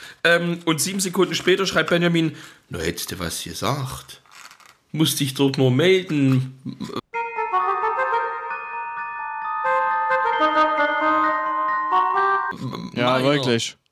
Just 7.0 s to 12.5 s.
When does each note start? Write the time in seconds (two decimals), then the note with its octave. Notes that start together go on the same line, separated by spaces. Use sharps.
7.14 A#4 C7 D#7
7.36 A4 A#5
7.52 F#4
7.59 D#6 A6
7.67 G4
7.82 A4 A#5
7.98 C5
8.05 D#6 A6
8.12 A#4
8.27 A#5
8.50 D6 F#6 A6 D#7
8.73 A#5
8.97 D6 F#6 A6 D#7
9.19 A5
9.42 D#6 A6
9.65 C5 A5
9.87 D#6 A6
10.10 C5 F#6
10.25 A#4
10.32 C7 G7
10.40 D#4
10.55 D#4 F#6
10.78 D4 C7 G7
11.01 D#4 C6
11.23 F#6 A#6
11.46 C6
11.68 F#6 A#6
11.92 F#4 A#5
12.14 G4 D6 G6